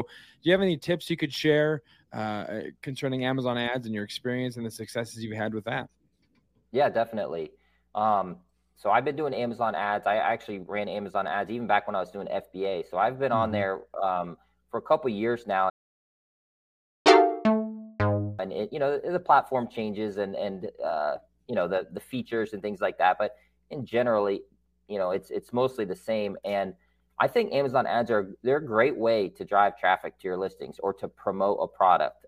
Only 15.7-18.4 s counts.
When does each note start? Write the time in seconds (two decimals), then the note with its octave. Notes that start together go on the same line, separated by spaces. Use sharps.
17.06 D#4 F#4 G4 A4 A#4 F5
17.45 A3
18.00 G#2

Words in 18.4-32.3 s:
and it, you know the platform changes and and uh, you know the the features and things like that. But in generally, you know it's it's mostly the same. And I think Amazon ads are they're a great way to drive traffic to your listings or to promote a product.